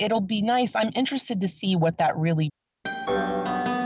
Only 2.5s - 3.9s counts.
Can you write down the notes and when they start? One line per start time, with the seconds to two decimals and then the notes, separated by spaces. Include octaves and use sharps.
2.85 G5
3.07 B1 G2 C#6
3.46 B3
3.66 B3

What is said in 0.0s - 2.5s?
it'll be nice. I'm interested to see what that really